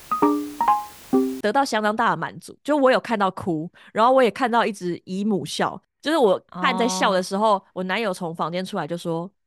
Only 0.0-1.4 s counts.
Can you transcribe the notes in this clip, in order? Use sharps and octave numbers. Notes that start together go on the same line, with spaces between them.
D#6
D4 G#4 A#5 D6
A#5
G#5 C6
C4 G4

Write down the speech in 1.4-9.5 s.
得到相当大的满足。就我有看到哭，然后我也看到一直姨母笑。就是我看在笑的时候，我男友从房间出来就说